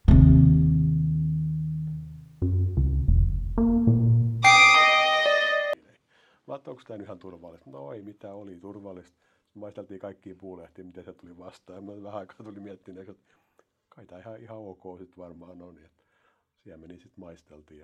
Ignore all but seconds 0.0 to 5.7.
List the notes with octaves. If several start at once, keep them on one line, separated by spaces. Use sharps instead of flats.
D#2 C3
F#2
C#2
F1
A#3
A#2
G5 D6 D#6 C7
D#5
D5